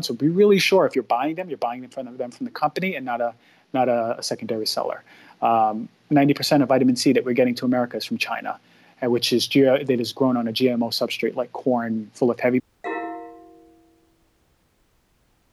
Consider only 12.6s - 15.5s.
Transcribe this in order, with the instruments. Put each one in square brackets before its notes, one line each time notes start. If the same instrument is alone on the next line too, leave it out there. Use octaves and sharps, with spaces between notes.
[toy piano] E4 F#4 A#4 F5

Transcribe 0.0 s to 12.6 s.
So be really sure if you're buying them, you're buying them from them from the company and not a not a, a secondary seller. Um, 90% of vitamin C that we're getting to America is from China. Uh, which is that is grown on a GMO substrate like corn, full of heavy